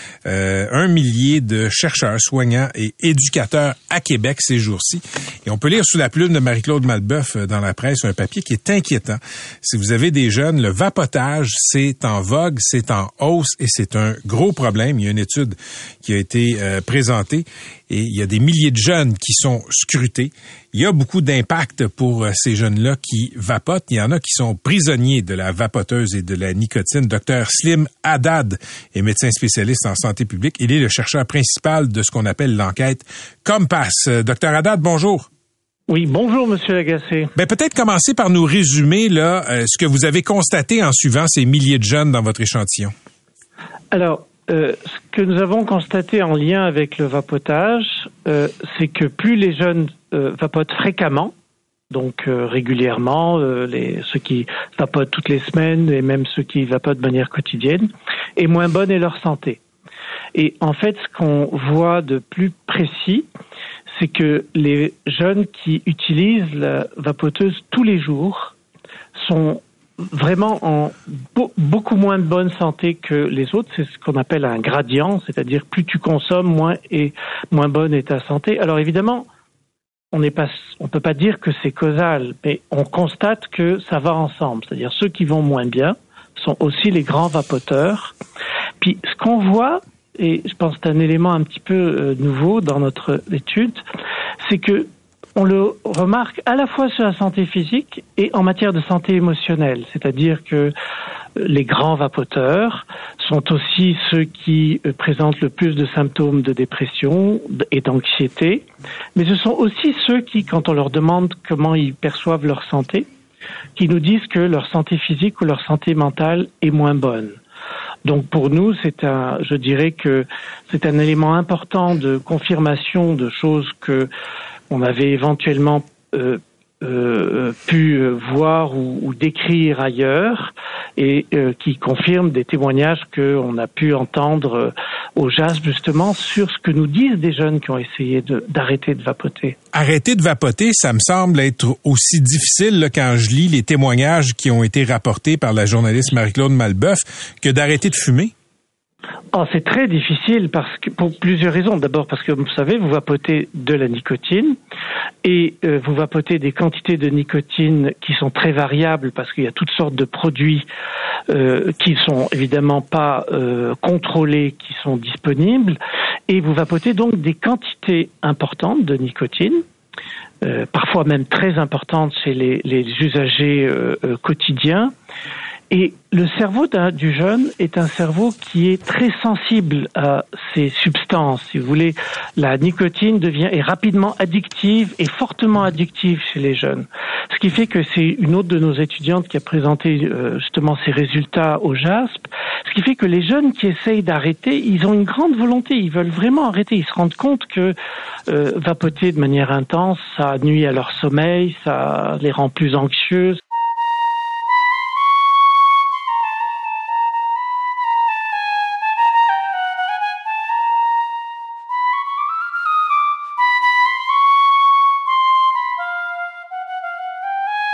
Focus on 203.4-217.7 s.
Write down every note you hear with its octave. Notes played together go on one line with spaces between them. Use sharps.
A#5
A#5
B5
C6
C#6
C6
A#5
A5
A#5
A5
A#5
A#5
B5
B5
A#5
A5
G#5
A5
A#5
A#5
G5
F#5
F#5
G#5
G#5
A5
A#5
B5
C#6
C#6
D6
E6
F6
F6
D#6
D6
B5
B5
C6
C#6
C6
B5
F5
F#5
F#5
F5
F#5
G5
G#5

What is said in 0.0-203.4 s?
euh, un millier de chercheurs, soignants et éducateurs à Québec ces jours-ci. Et on peut lire sous la plume de Marie-Claude Malbeuf euh, dans la presse un papier qui est inquiétant. Si vous avez des jeunes, le vapotage, c'est en vogue, c'est en hausse et c'est un gros problème. Il y a une étude qui a été présentée et il y a des milliers de jeunes qui sont scrutés. Il y a beaucoup d'impact pour euh, ces jeunes-là qui vapotent. Il y en a qui sont prisonniers de la vapoteuse et de la nicotine. Docteur Slim Haddad est médecin spécialiste en santé publique. Il est le chercheur principal de ce qu'on appelle l'enquête Compass. Euh, docteur Haddad, bonjour. Oui, bonjour, Monsieur Lagacé. Ben, peut-être commencer par nous résumer là euh, ce que vous avez constaté en suivant ces milliers de jeunes dans votre échantillon. Alors, euh, ce que nous avons constaté en lien avec le vapotage, euh, c'est que plus les jeunes vapotent fréquemment, donc régulièrement, les, ceux qui vapotent toutes les semaines et même ceux qui vapotent de manière quotidienne, et moins bonne est leur santé. Et en fait, ce qu'on voit de plus précis, c'est que les jeunes qui utilisent la vapoteuse tous les jours sont vraiment en beaucoup moins de bonne santé que les autres. C'est ce qu'on appelle un gradient, c'est-à-dire plus tu consommes, moins et moins bonne est ta santé. Alors évidemment, on on peut pas dire que c'est causal, mais on constate que ça va ensemble. C'est-à-dire ceux qui vont moins bien sont aussi les grands vapoteurs. Puis ce qu'on voit, et je pense que c'est un élément un petit peu euh, nouveau dans notre étude, c'est que on le remarque à la fois sur la santé physique et en matière de santé émotionnelle. C'est-à-dire que les grands vapoteurs sont aussi ceux qui euh, présentent le plus de symptômes de dépression et d'anxiété, mais ce sont aussi ceux qui, quand on leur demande comment ils perçoivent leur santé, qui nous disent que leur santé physique ou leur santé mentale est moins bonne. Donc pour nous, c'est un, je dirais que c'est un élément important de confirmation de choses que on avait éventuellement euh, euh, pu voir ou, décrire ailleurs et euh, qui confirme des témoignages qu'on a pu entendre au JAS justement sur ce que nous disent des jeunes qui ont essayé d'arrêter de, vapoter. Arrêter de vapoter, ça me semble être aussi difficile quand je lis les témoignages qui ont été rapportés par la journaliste Marie-Claude Malbeuf que d'arrêter de fumer. Oh, c'est très difficile parce que pour plusieurs raisons. D'abord parce que vous savez, vous vapotez de la nicotine et euh, vous vapotez des quantités de nicotine qui sont très variables parce qu'il y a toutes sortes de produits euh, qui sont évidemment pas euh, contrôlés, qui sont disponibles et vous vapotez donc des quantités importantes de nicotine. Euh, parfois même très importantes chez les, les usagers quotidiens. Et le cerveau du jeune est un cerveau qui est très sensible à ces substances. Si vous voulez, la nicotine devient est rapidement addictive et fortement addictive chez les jeunes. Ce qui fait que c'est une autre de nos étudiantes qui a présenté euh, justement ses résultats au JASP. Ce qui fait que les jeunes qui essayent d'arrêter, ils ont une grande volonté. Ils veulent vraiment arrêter. Ils se rendent compte que euh, vapoter de manière intense, ça nuit à leur sommeil, ça les rend plus anxieux,